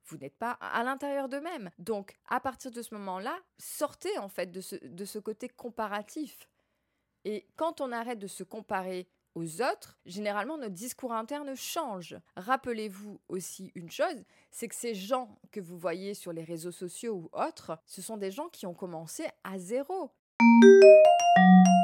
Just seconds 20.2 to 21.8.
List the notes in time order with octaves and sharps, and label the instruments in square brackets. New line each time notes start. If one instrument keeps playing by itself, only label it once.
[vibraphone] A#3
G4
D#5
F5
F5
F#3
F5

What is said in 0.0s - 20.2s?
Vous n'êtes pas à l'intérieur d'eux-mêmes. Donc, à partir de ce moment-là, sortez en fait de ce, de ce côté comparatif. Et quand on arrête de se comparer aux autres, généralement notre discours interne change. Rappelez-vous aussi une chose, c'est que ces gens que vous voyez sur les réseaux sociaux ou autres, ce sont des gens qui ont commencé à zéro.